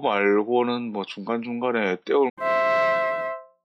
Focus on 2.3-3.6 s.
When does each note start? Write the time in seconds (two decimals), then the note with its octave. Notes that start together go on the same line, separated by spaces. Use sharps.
2.41 C5 E5